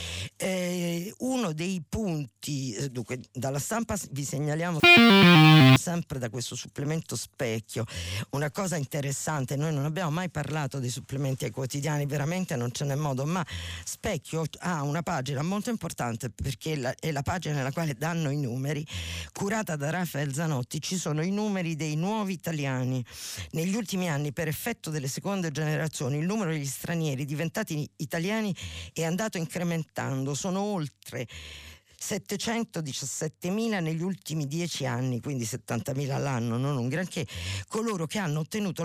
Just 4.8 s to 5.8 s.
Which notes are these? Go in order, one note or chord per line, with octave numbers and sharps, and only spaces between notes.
F4
A#3
G3
F3
D#3
C3